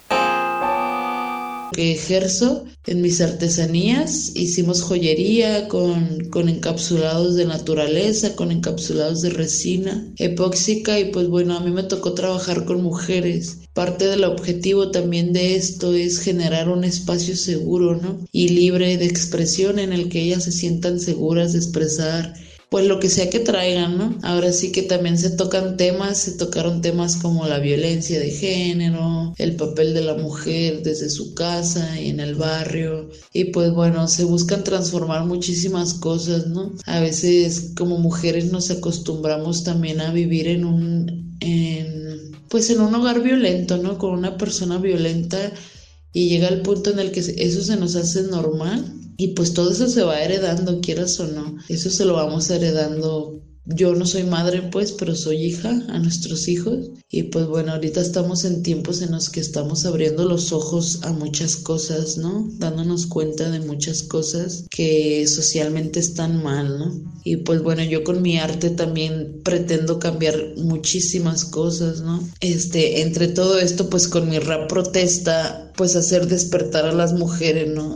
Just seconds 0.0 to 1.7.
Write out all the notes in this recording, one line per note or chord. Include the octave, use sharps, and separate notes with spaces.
F3 A#3 C4 G#4 G#5 D#6 E7
B3 C#5 G5 A5 D6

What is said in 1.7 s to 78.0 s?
que ejerzo en mis artesanías. Hicimos joyería con, con encapsulados de naturaleza, con encapsulados de resina y pues bueno, a mí me tocó trabajar con mujeres. Parte del objetivo también de esto es generar un espacio seguro, ¿no? Y libre de expresión en el que ellas se sientan seguras de expresar pues lo que sea que traigan, ¿no? Ahora sí que también se tocan temas, se tocaron temas como la violencia de género, el papel de la mujer desde su casa y en el barrio, y pues bueno, se buscan transformar muchísimas cosas, ¿no? A veces como mujeres nos acostumbramos también a vivir en un, en, pues en un hogar violento, ¿no? Con una persona violenta y llega el punto en el que eso se nos hace normal y pues todo eso se va heredando, quieras o no. Eso se lo vamos heredando. Yo no soy madre, pues, pero soy hija a nuestros hijos. Y pues bueno, ahorita estamos en tiempos en los que estamos abriendo los ojos a muchas cosas, ¿no? Dándonos cuenta de muchas cosas que socialmente están mal, ¿no? Y pues bueno, yo con mi arte también pretendo cambiar muchísimas cosas, ¿no? Este, entre todo esto, pues con mi rap protesta pues hacer despertar a las mujeres, ¿no?